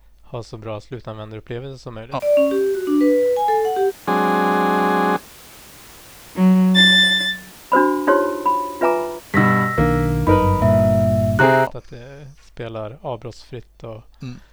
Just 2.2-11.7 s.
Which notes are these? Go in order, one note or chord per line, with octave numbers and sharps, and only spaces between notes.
D5
C#4
G4
F#4
D4
B4
G#5
A4
F#5
G4
F#3 G#3 C4 D4 G#4
F#3
A6
D4 F#4 C5 B5
D#4 F4 G4 C5 C#5 C6
B5
F4 B4 E5 G#5 A#5 D6
G2 B2 E6 A#6 B6
B1 D#3 A#3 D4
G1 F#2 D#4 A#4 B4 B5
G1 G2 A#2 E5
C3 C4 G#4 E5 A#5 F#6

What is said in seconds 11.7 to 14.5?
Ja. Att det spelar avbrottsfritt och Mm.